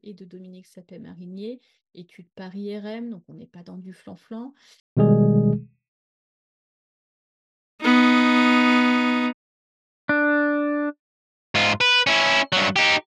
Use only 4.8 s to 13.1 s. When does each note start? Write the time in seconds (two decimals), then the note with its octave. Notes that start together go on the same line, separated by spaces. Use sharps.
4.97 B2 D#3 G3 G#3 G#4
7.81 B3 D#4
10.09 D4
11.55 G#2 F4
11.81 B4
12.07 C#4 E4
12.53 G2 F#3
12.76 D#4 G4